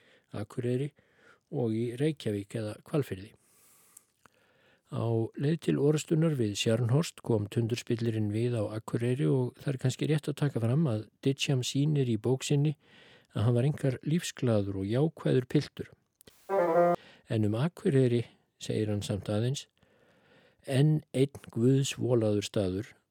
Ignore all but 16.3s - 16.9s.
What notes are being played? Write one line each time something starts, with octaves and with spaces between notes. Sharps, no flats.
G3
F3
E3
F3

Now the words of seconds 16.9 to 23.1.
en um Akureyri, segir hann samt aðeins, en einn Guðs volaður staður